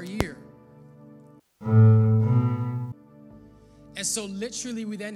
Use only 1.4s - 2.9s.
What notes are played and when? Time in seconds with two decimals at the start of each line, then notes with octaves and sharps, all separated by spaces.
1.62 A2
2.21 B2